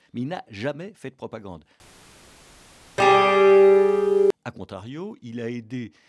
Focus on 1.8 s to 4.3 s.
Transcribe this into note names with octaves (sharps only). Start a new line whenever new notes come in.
G3 G4 G#4